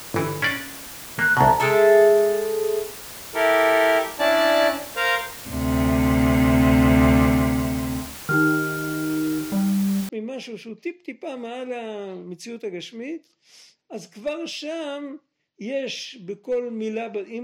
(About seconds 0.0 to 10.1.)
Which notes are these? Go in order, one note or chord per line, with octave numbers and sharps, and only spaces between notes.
G1 E3
C#4 D4 D5
A#3 F#6
C2 B2 A5 A#5
G#3 G#4 A4 E5
E4 G4 A4 A#4
C#4 D4 E4 D5 A5
A#4 C5 F5 A#5
D2 C3
D#3 D#4 G4 F6
G3